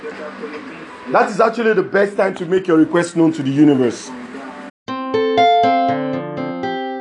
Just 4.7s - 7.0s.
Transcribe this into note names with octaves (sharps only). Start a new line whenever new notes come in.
C4
A4
F5
C4
D3
F3
C4
G4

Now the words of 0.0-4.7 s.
that is actually the best time to make your request known to the universe.